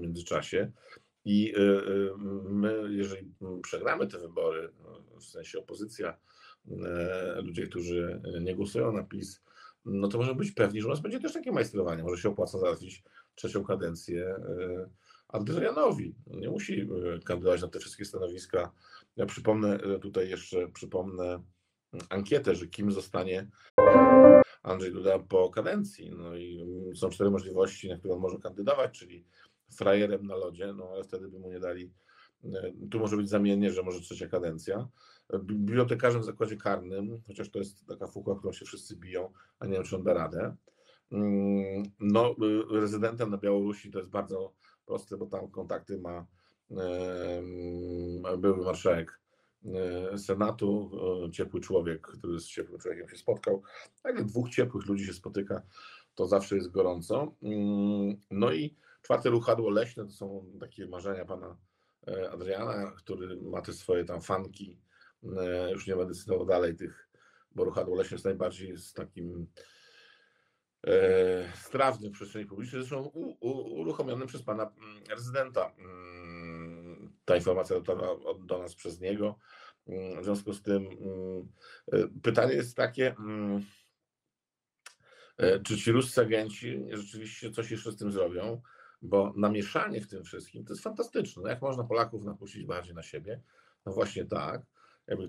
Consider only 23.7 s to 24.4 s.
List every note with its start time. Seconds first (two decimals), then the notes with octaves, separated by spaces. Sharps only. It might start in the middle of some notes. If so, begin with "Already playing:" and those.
23.78 C5
23.86 D5
23.94 C4 C5
24.24 D4 D5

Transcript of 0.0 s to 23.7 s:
międzyczasie i my, jeżeli przegramy te wybory, no, w sensie opozycja, ludzie, którzy nie głosują na PiS, no to możemy być pewni, że u nas będzie też takie majstrowanie. Może się opłaca załatwić trzecią kadencję Adrianowi. Nie musi kandydować na te wszystkie stanowiska. Ja przypomnę tutaj jeszcze, przypomnę ankietę, że kim zostanie